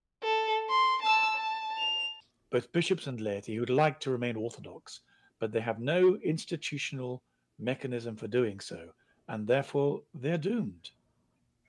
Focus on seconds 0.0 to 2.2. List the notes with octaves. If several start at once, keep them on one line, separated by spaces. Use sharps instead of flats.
A4
C6
A5 E6
A5
F7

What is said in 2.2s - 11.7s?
both bishops and laity who'd like to remain orthodox but they have no institutional mechanism for doing so and therefore they're doomed